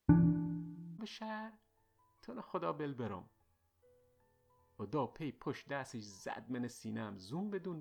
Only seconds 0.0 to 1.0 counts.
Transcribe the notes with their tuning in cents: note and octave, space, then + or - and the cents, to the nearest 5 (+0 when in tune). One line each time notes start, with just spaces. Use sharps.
E3 +20 D4 -5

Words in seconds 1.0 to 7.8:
به شهر. تو خدا بل برم. و دا پی پشت دستش زد من سینم. زوم بدون